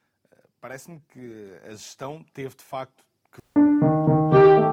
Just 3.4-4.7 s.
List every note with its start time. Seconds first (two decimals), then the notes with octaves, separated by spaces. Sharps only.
3.56 D4
3.82 D#3
4.07 D#3
4.32 D#3 G4
4.57 A3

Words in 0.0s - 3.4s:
Uh, Parece-me que a gestão teve, de facto, que